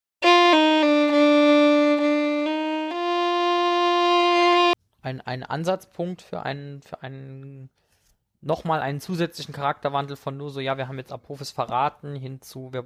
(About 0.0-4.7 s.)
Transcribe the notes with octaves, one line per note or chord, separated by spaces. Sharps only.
F4
D#4
D4
D4
D4
D#4
F4